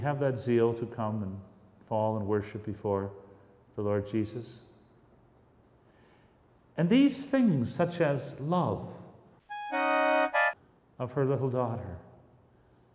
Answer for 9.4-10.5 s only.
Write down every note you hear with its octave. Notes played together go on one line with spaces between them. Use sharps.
G#5
C#4 D#4 D#5 F#5
D5 D#5 F5 G#5 A5 B5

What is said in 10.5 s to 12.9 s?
of her little daughter,